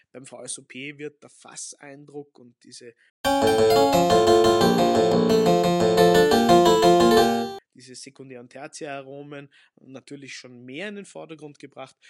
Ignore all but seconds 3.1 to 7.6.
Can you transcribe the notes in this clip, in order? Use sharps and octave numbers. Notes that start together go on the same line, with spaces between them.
C#4 G5
A2
G5
A2
F5
C#4
F3 E5
A2 F4
A2 F4
A2 F4
A#1 G4
F3
A2
A#1
A3
F3
F3
A2
F3 A4
D4 A4
A#2 G4
F3 F4
A3 E4
F3 F4
A#2 F4
A4
A#2 G4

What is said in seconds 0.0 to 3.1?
Beim VSOP wird der Fasseindruck und diese,